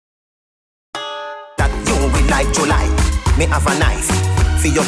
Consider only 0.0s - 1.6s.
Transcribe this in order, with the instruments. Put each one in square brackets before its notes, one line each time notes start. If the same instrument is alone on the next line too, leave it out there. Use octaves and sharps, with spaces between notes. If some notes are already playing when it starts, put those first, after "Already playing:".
[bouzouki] D4 [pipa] G#4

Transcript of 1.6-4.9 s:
that you will like July. Me have a knife. For your